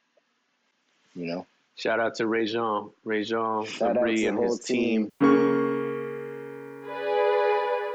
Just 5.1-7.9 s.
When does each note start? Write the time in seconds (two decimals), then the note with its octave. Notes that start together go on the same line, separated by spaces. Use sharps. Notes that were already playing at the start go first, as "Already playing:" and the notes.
5.20 C#3 A#3 C#6
6.85 G#4 B4 D5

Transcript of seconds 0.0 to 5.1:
You know. Shout out to Regent, Regent, Fabri, and his team.